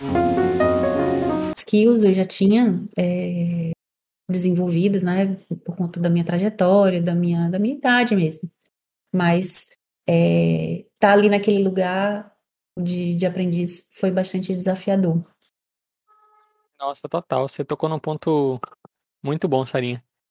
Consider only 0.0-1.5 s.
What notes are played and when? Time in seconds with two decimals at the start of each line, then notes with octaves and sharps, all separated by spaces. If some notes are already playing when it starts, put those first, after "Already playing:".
Already playing: C#3
0.08 F2
0.15 F4
0.26 F2
0.37 F#4
0.43 F2
0.60 F2 D#5
0.77 F2
0.83 C#5
0.95 C#3 F4
1.06 F#4
1.12 C#3
1.22 F4
1.28 F#3 D#4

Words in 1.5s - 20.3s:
skills eu já tinha é, desenvolvidas, né? Por conta da minha trajetória, da minha, da minha idade mesmo. Mas é, tá ali naquele lugar de, de aprendiz foi bastante desafiador. Nossa, total. Você tocou num ponto muito bom, Sarinha.